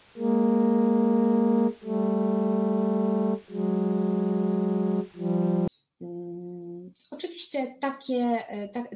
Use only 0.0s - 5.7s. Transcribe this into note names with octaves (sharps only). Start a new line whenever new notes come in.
G#3 A#3
G3 A3
F#3 G#3
F3 G3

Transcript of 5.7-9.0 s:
Mm, oczywiście takie, e, ta,